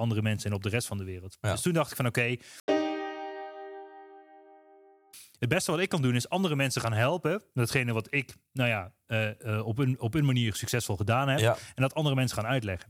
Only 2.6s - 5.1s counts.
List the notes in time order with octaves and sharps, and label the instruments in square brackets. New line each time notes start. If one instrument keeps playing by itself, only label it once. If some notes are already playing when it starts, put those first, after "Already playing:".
[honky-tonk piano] D#4 G4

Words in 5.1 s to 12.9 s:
het beste wat ik kan doen is andere mensen gaan helpen. met Datgene wat ik, nou ja, eh, eh, op, een, op een manier succesvol gedaan heb. Ja. En dat andere mensen gaan uitleggen.